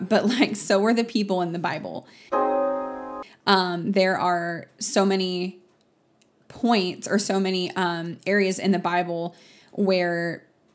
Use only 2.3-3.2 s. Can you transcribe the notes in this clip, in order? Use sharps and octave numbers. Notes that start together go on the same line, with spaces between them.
F#3 C4 D#4 G#4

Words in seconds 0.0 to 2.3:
But like so were the people in the Bible.